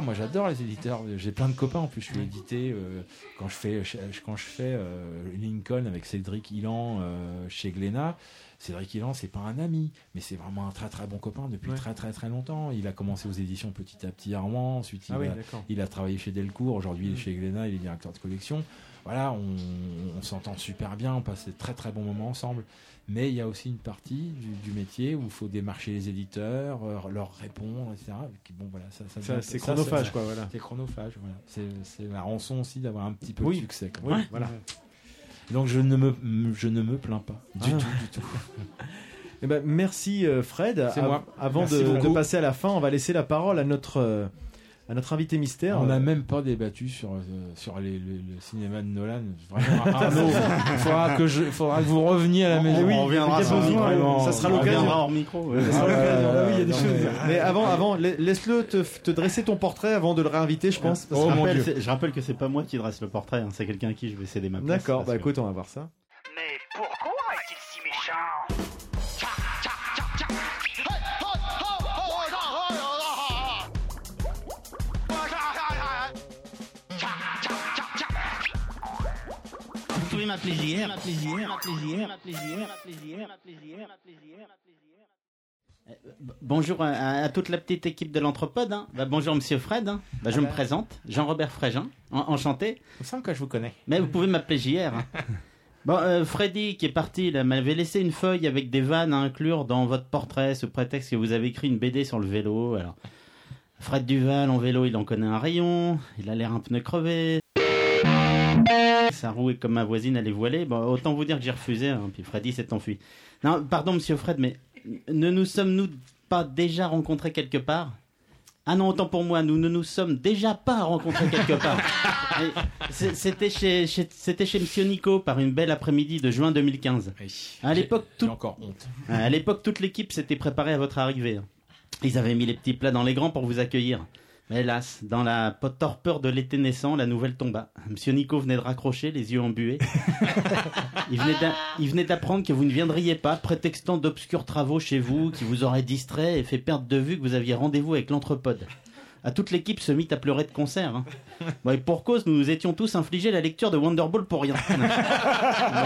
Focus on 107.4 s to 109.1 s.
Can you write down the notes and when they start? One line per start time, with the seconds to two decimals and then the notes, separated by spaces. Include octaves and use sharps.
107.57 G4 A#4
108.04 D#2
108.66 A#4 F5